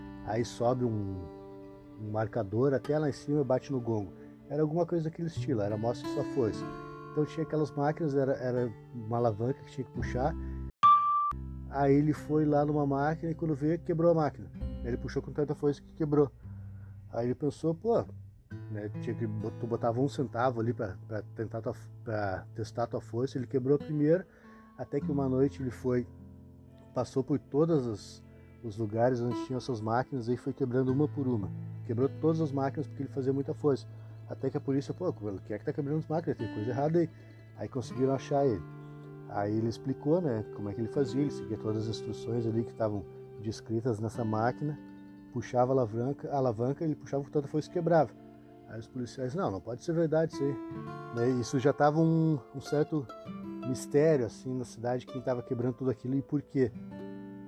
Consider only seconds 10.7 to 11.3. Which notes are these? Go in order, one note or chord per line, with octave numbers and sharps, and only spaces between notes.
D6